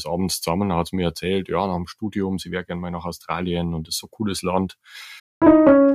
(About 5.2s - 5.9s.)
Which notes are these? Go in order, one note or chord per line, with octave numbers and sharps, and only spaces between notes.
E4
D#4
C#4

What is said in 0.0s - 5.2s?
Abends zusammen, hat mir erzählt, ja, nach dem Studium, sie wäre gerne mal nach Australien und das ist so ein cooles Land.